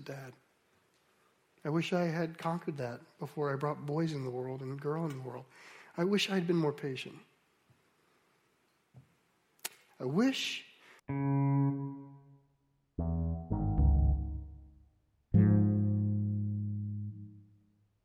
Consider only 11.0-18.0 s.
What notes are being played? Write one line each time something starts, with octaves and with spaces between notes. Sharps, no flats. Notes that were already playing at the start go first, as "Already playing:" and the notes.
C#3
E2
G1 G#2 D#3
C#2
G#2 F3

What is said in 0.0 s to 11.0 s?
a dad. I wish I had conquered that before I brought boys in the world and girl in the world. I wish I had been more patient. I wish